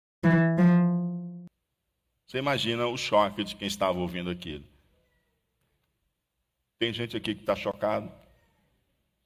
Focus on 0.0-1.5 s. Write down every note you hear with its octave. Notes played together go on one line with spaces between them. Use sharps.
E3
F3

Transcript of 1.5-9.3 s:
Você imagina o choque de quem estava ouvindo aquilo. Tem gente aqui que está chocado.